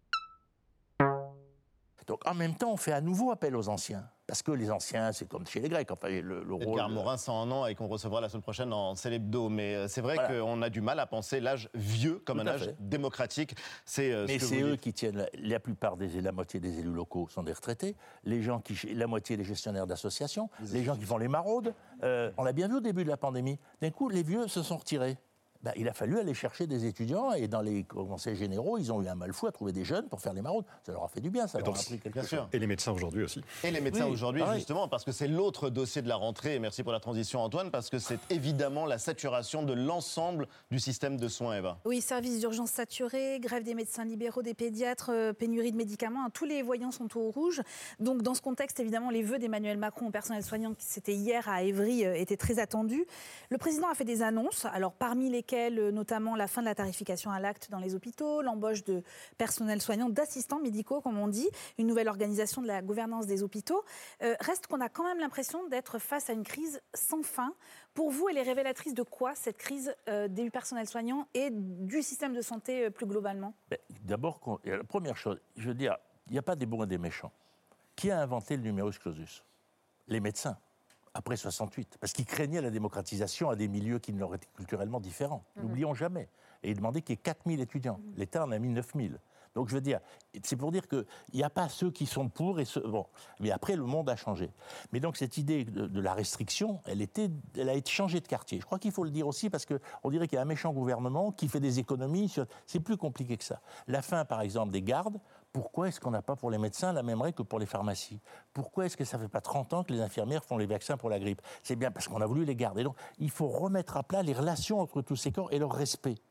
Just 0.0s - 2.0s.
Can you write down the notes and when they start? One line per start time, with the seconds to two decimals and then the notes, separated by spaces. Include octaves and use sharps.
0.13 E6
1.00 C#3